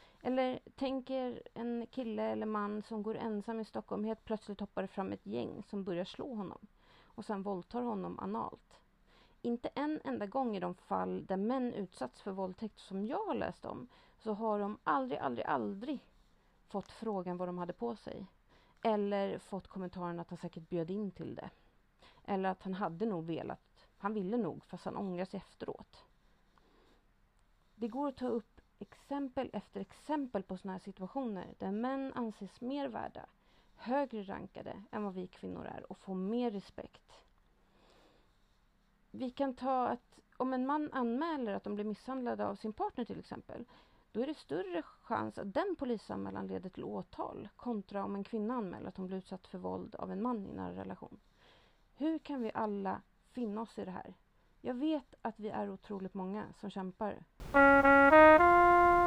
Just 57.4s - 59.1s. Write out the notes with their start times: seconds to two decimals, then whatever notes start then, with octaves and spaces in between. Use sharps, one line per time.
57.54 C#4
57.83 C#4
58.11 D#4
58.39 F4